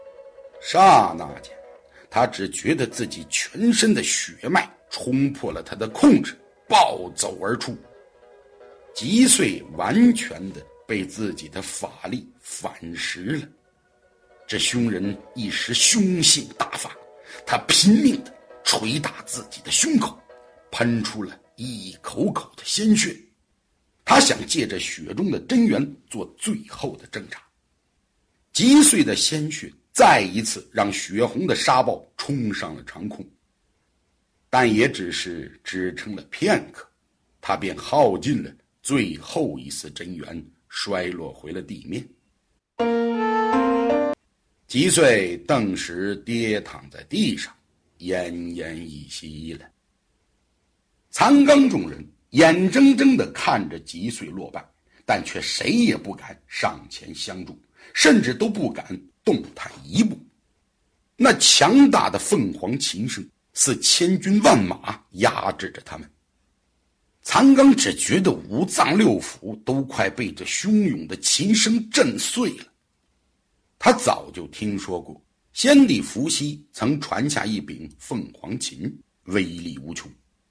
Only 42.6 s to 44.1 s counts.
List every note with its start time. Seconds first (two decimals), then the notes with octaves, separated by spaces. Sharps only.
42.80 A#3 A#4
43.17 A4
43.53 A#3 C4
43.90 D4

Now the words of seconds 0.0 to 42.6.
刹那间，他只觉得自己全身的血脉。冲破了他的控制，暴走而出。吉穗完全的被自己的法力反噬了。这凶人一时凶性大发，他拼命的捶打自己的胸口，喷出了一口口的鲜血。他想借着血中的真元做最后的挣扎。击碎的鲜血再一次让血红的沙暴冲上了长空。但也只是支撑了片刻，他便耗尽了最后一丝真元，衰落回了地面。